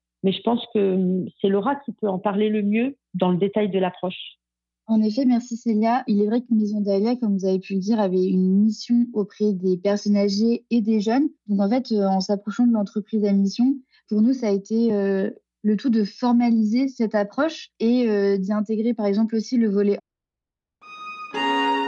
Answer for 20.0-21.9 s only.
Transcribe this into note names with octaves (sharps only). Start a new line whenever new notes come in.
D#6
B3 C#4 G#4 A#5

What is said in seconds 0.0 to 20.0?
Mais je pense que c'est Laura qui peut en parler le mieux dans le détail de l'approche. En effet, merci Célia. Il est vrai que Maison d'Alia, comme vous avez pu le dire, avait une mission auprès des personnes âgées et des jeunes. Donc en fait, euh, en s'approchant de l'entreprise à mission, pour nous, ça a été euh, le tout de formaliser cette approche et euh, d'y intégrer par exemple aussi le volet